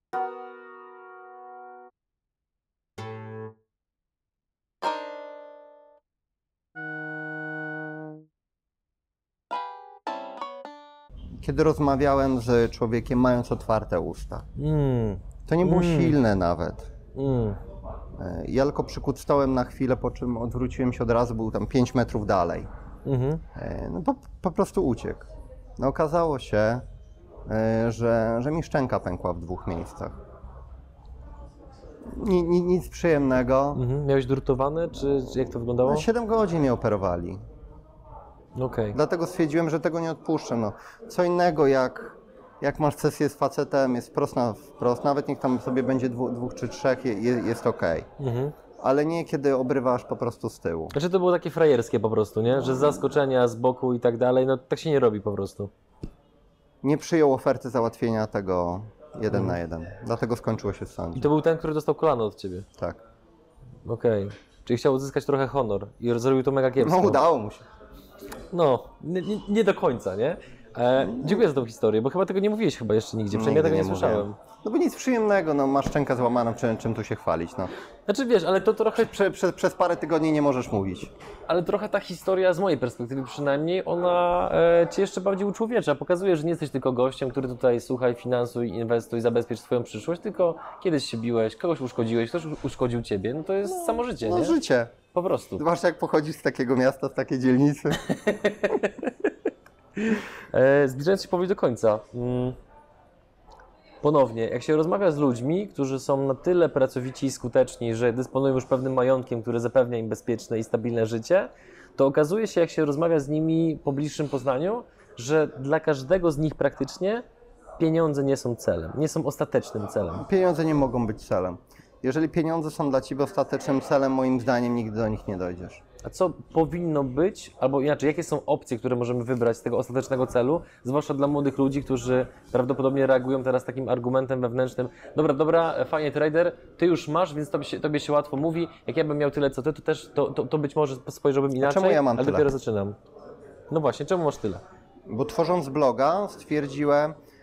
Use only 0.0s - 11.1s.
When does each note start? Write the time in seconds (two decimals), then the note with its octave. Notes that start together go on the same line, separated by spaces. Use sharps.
0.13 B3 F#4 A#4
2.98 A2 G4 A4
4.82 D4 D#4 A#4 C5 D5
6.77 D#3 F#5
9.51 G4 G#4 B4 F5
10.07 G3 C4 C#4 E4 A5
10.37 B3 C#5
10.65 D4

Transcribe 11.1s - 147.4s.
Kiedy rozmawiałem z człowiekiem, mając otwarte usta. Mm, To nie było silne nawet. mm. E, Ja tylko przykucnąłem na chwilę, po czym odwróciłem się od razu, był tam 5 metrów dalej. Mhm. E, No po, po prostu uciekł. No okazało się, e, że, że mi szczęka pękła w dwóch miejscach. Ni, ni, nic przyjemnego. Mhm. Miałeś drutowane, czy, czy jak to wyglądało? No, 7 godzin mnie operowali. Okej. Dlatego stwierdziłem, że tego nie odpuszczę. No, co innego jak, jak masz sesję z facetem, jest wprost na wprost, nawet niech tam sobie będzie dwu, dwóch czy trzech, je, je- jest ok. Mhm. Ale nie kiedy obrywasz po prostu z tyłu. Znaczy to było takie frajerskie po prostu, nie? Że z zaskoczenia, z boku i tak dalej, no tak się nie robi po prostu. Nie przyjął oferty załatwienia tego jeden na jeden. Dlatego skończyło się w I sądzie. to był ten, który dostał kolano od ciebie. Tak. Okej. Czyli chciał uzyskać trochę honor i zrobił to mega kiepsko. No udało mu się. No, nie, nie, nie do końca, nie? E, dziękuję za tą historię, bo chyba tego nie mówiłeś chyba jeszcze nigdzie, przynajmniej ja tego nie, mówiłem. słyszałem. No bo nic przyjemnego, no masz szczękę złamaną, czym, czym tu się chwalić, no. Znaczy wiesz, ale to trochę, Prze, prze, przez parę tygodni nie możesz mówić. ale trochę ta historia z mojej perspektywy przynajmniej, ona e, cię jeszcze bardziej uczłowiecza. Pokazuje, że nie jesteś tylko gościem, który tutaj słuchaj, finansuj, inwestuj, zabezpiecz swoją przyszłość, tylko kiedyś się biłeś, kogoś uszkodziłeś, ktoś uszkodził ciebie, no to jest samo życie, No nie? życie. Po prostu. Zwłaszcza jak pochodzisz z takiego miasta, z takiej dzielnicy. E, zbliżając się powoli do końca. Mm, ponownie, jak się rozmawia z ludźmi, którzy są na tyle pracowici i skuteczni, że dysponują już pewnym majątkiem, który zapewnia im bezpieczne i stabilne życie, to okazuje się, jak się rozmawia z nimi po bliższym poznaniu, że dla każdego z nich praktycznie pieniądze nie są celem, nie są ostatecznym celem. Pieniądze nie mogą być celem. Jeżeli pieniądze są dla Ciebie ostatecznym celem, moim zdaniem nigdy do nich nie dojdziesz. A co powinno być, albo inaczej, jakie są opcje, które możemy wybrać z tego ostatecznego celu, zwłaszcza dla młodych ludzi, którzy prawdopodobnie reagują teraz takim argumentem wewnętrznym, dobra, dobra, fajnie trader, ty już masz, więc tobie się, tobie się łatwo mówi, jak ja bym miał tyle co ty, to też, to, to, to być może spojrzałbym inaczej, czemu ja mam ale tyle? dopiero zaczynam. No właśnie, czemu masz tyle? Bo tworząc bloga stwierdziłem,